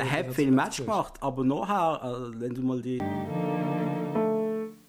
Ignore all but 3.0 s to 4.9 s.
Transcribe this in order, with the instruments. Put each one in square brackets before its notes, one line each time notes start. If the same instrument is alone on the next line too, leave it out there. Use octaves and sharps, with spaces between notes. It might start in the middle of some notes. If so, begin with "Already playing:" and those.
Already playing: [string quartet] G2 D3 A3 D#4 G4
D3 F3 A#3 D#4 A4
[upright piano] A3